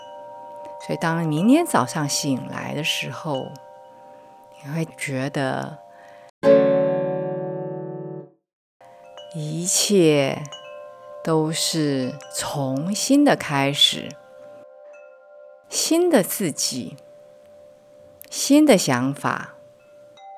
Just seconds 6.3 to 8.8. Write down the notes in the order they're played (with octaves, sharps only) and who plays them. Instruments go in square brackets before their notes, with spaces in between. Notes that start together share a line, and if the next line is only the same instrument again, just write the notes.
[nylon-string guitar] D3 E3 F#3 A3 C#4 C5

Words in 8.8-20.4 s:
一切都是重新的开始，新的自己，新的想法，